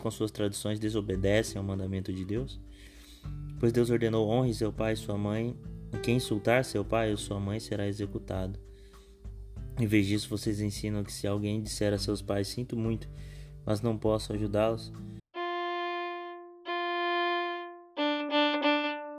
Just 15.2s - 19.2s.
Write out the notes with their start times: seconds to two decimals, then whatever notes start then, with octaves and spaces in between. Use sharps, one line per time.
15.35 F4
16.66 F4
17.97 D4
18.31 D4
18.63 D4